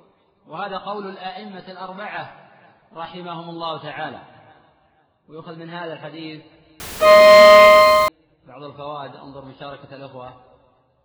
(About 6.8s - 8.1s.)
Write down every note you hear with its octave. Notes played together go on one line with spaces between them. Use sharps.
D#5 C6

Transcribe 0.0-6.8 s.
وهذا قول الأئمة الأربعة رحمهم الله تعالى. ويؤخذ من هذا الحديث